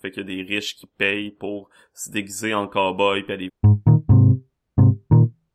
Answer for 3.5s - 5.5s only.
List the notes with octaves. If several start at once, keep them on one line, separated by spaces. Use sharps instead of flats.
G#2
A#2 D#3
G#2 C3
G#2 C3
A#2 D#3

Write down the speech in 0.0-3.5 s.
Fait qu'il y a des riches qui payent pour se déguiser en cowboy puis aller